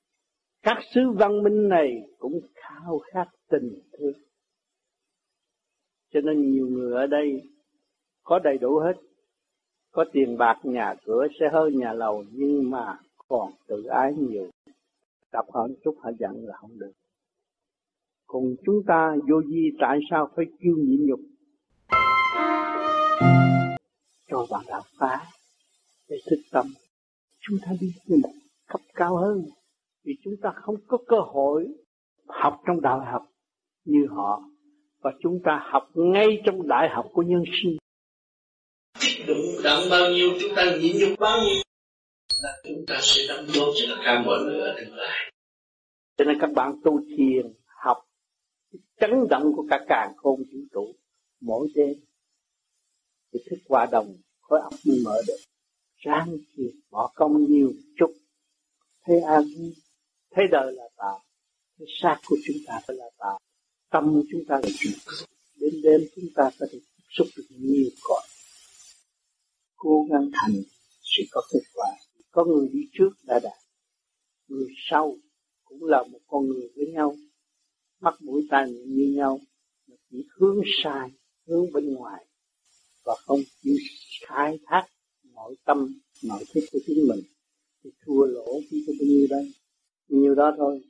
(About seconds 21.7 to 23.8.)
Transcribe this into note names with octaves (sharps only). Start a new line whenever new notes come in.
C6 E6 C7
D#4 F4
D#5
C3 F3 F5